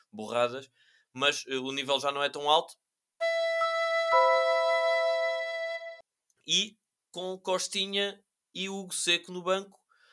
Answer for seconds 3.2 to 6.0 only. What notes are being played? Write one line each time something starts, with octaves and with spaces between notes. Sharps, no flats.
E5
E6
C5 B5 E6